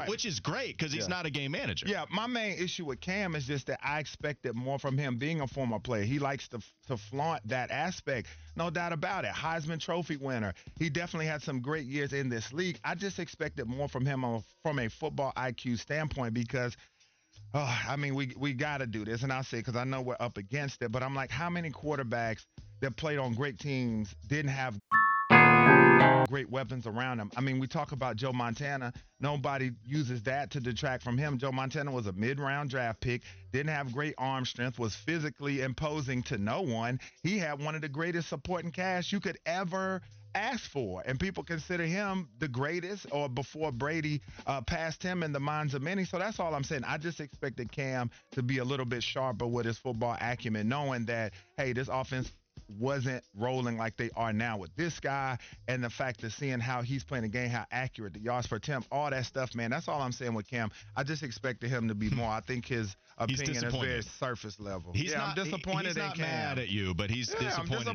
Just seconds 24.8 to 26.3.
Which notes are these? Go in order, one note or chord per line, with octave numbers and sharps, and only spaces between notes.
C#6 E6 A6
D#1 A#2 B3 G#4 F#5
C#3 F3 G4 A5 G6 G#6
C3 D#3 G#5 B6